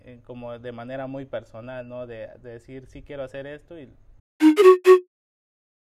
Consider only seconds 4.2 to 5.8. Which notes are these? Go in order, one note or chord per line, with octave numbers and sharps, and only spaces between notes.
D#4
G#4
F#4
F#4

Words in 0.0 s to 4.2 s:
como de manera muy personal no de, de decir sí quiero hacer esto y,